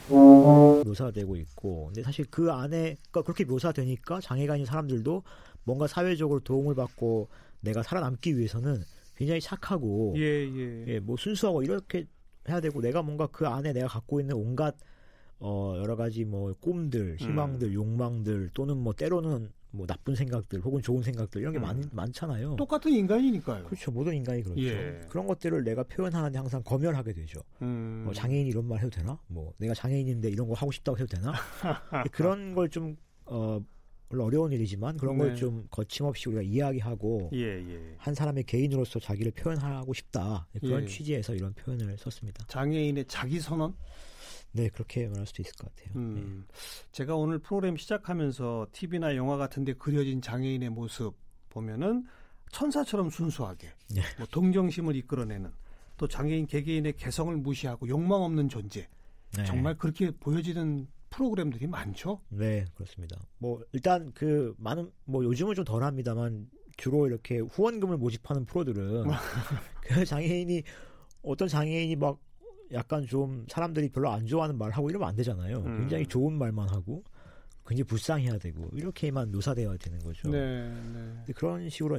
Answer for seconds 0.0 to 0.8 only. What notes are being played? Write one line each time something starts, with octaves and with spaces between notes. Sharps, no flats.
C#3
D3